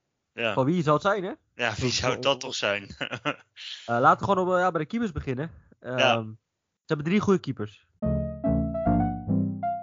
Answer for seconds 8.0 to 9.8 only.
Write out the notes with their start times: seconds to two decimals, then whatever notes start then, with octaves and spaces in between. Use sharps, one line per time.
8.02 D2 C#3 F3 A3 D#5
8.44 D2 C3 E3 A3 C#4 E5
8.74 E5
8.85 A1 G#2 F3 A#3 D4 F5
9.00 F#5
9.27 G#2 E3 G3 C4
9.63 F5